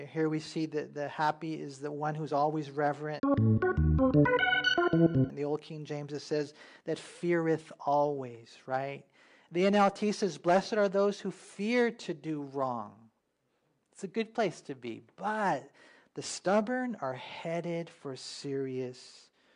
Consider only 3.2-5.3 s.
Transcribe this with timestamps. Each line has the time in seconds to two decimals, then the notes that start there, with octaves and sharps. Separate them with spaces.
3.23 C#4
3.38 A2
3.62 F#4
3.77 D#2
3.98 C4
4.14 D3
4.25 B4
4.39 F#5
4.64 F#6
4.78 F4
4.93 E3
5.15 C3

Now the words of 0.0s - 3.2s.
Here we see that the happy is the one who's always reverent.